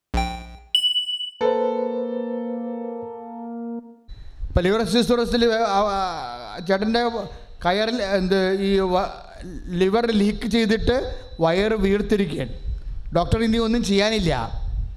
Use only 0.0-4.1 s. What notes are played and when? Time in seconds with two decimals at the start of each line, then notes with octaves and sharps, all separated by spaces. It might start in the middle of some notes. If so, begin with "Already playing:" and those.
0.14 A#1 G5
0.75 F#7
1.41 A#3 A4 B4 C5